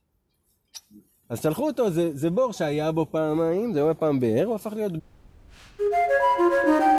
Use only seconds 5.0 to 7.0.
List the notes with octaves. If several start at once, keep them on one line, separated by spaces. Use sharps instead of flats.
G#4
F5
C#5
B5
F4
C#5
D#4
G5